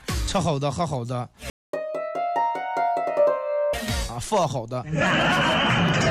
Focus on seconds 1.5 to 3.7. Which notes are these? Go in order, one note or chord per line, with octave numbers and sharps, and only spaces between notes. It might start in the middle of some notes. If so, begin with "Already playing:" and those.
D#5
E5
F5
A#5
F#5
F5
E5
D#5
D5
C5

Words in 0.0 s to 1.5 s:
吃好的，喝好的，